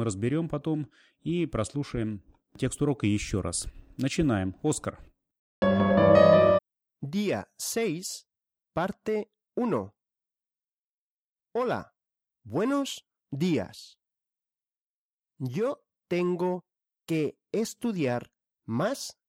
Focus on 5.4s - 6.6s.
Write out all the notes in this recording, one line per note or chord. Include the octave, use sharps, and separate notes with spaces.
G2 C#5
G2 C#5
C#5
E3 D5
E3 D#5
F#3 D5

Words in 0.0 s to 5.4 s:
мы разберем потом и прослушаем текст урока еще раз. Начинаем. Оскар.